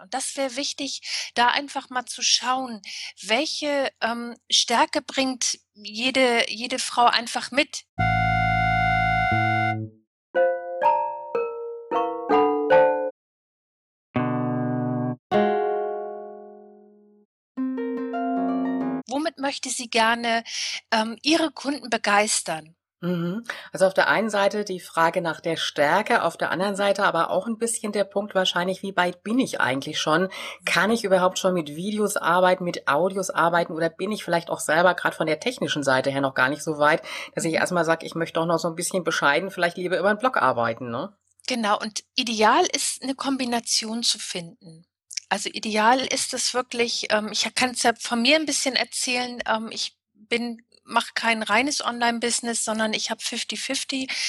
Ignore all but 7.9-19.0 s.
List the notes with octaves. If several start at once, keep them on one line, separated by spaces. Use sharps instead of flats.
A1 F5 F#5
A2
F4 C5 F5
D5 A5 A#5
A#4
E4 A#4 B4 F5 C#6
D4 A4 F#5 B5
C5 D5 F#5 A5
B2 D3
G#3 F4 F#4
C4
A#4
C4
F5
F#2
D5
A#5
E2